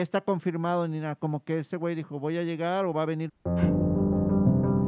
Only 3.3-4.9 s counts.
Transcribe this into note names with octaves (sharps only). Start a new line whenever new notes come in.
F2
G1
F2
G3
F2
G3
C3
G3